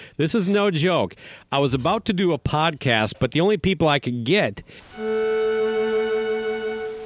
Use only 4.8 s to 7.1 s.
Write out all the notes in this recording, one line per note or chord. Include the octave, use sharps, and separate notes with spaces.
A3 F#5